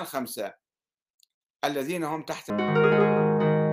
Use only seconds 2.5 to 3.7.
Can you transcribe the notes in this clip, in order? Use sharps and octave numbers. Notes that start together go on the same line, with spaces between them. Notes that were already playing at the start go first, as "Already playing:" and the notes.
Already playing: G#2
F#4
D#3
A#4
G#4
G#2 F#4
G#4
D#3
D#3 F#4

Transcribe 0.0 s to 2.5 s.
الخمسة الذين هم تحت